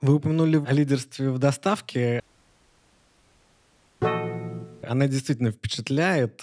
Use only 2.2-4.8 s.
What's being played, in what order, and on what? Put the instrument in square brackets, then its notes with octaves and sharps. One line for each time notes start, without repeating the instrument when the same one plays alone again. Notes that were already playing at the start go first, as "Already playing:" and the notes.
[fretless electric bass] A#2 E3 F3 [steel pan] F#4 A4 D#5